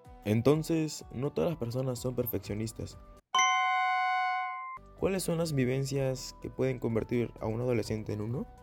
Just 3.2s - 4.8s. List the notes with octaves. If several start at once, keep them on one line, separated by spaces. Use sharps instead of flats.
F#5 C6 C7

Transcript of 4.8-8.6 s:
¿Cuáles son las vivencias que pueden convertir a un adolescente en uno?